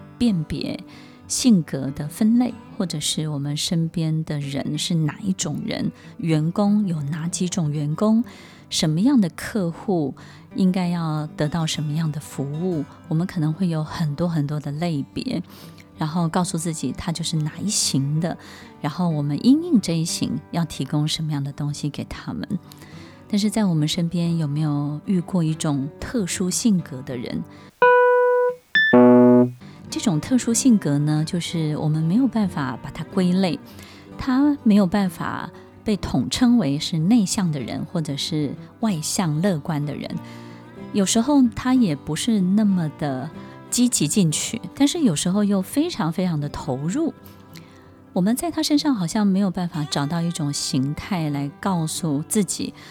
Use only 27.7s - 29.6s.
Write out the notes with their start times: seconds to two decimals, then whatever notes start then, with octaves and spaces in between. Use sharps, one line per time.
27.82 B4
28.75 A6
28.93 B2